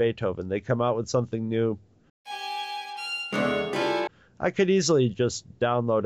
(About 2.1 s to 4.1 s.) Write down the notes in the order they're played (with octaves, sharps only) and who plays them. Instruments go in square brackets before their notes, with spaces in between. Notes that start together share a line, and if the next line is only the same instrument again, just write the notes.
[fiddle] G4 G#5
F6
[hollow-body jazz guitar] E2 D3 G#3 [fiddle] C#5
[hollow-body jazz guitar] G3 E4 F4 [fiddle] A4 G#5